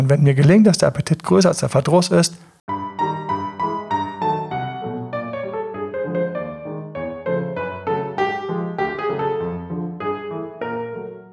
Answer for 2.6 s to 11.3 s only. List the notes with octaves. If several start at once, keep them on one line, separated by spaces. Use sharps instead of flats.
G2 B5
D#3 G3 A#5
G2 B5
E3 G#3 B5
G2 A#5
D#3 F#3 A3 A5
C2 F#5
B2 F#3 A3
A#2 D5
C#5
G3
A4
G2 G#4
C5
D3 F3 G#3
C5
D#2 D5
D#3 G#3
E2 C#5
C#3 F3 A3 C5
F#2 B4
C#3 F#3 A3 A4
G#2 G4
F3 G#3
D2 G4
G#4
C#3 F#3 A3
A4
F2
D3 F3
G2 G#4
E3 A3
A#2 A#4
F#3 A3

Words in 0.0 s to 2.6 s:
Und wenn mir gelingt, dass der Appetit größer als der Verdruss ist,